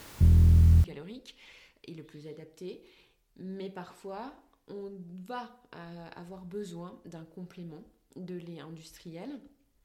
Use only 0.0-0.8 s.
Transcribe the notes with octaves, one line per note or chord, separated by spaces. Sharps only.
E1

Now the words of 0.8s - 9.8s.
calorique et le plus adapté. Mais parfois, on va avoir besoin d'un complément de lait industriel